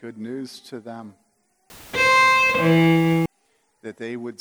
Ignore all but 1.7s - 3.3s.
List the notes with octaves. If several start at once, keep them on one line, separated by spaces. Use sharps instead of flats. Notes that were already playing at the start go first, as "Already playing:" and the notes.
C5
E3